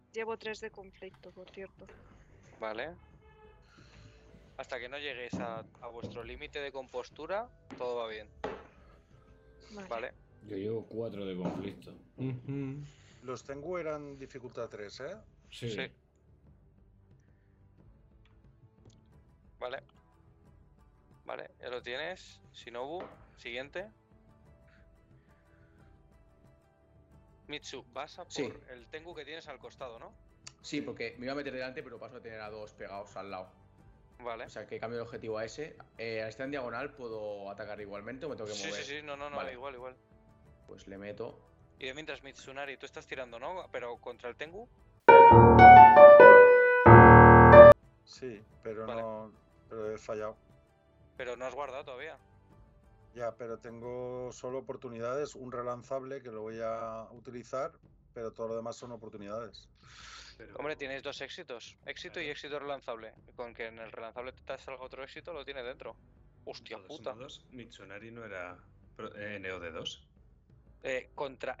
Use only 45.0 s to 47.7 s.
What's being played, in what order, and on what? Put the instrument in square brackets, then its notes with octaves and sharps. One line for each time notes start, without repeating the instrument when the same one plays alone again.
[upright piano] A#4
D#1
F#5
A5
D5
B4
D#1
D5